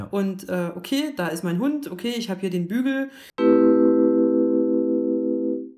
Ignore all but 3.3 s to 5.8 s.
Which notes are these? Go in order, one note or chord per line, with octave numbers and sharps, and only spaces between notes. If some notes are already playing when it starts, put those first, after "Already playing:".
A3 C4 E4 G4 B4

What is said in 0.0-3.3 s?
Und äh, okay, da ist mein Hund, okay, ich habe hier den Bügel.